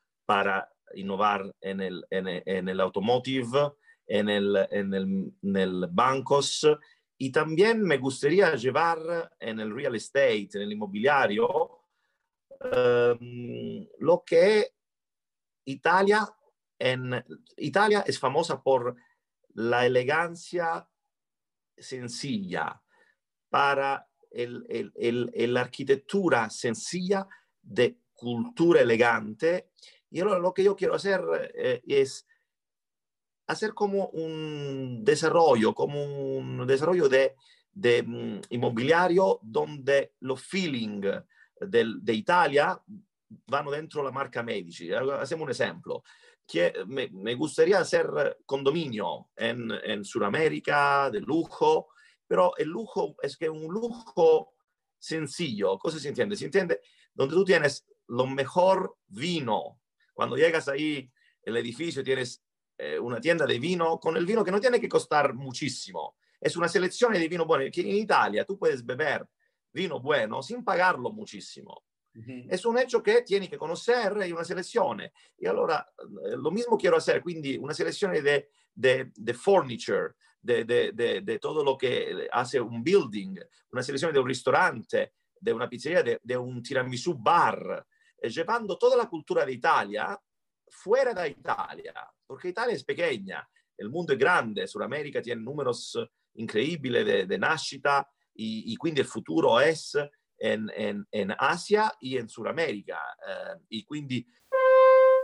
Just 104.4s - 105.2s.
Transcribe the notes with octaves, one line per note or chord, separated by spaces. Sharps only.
C5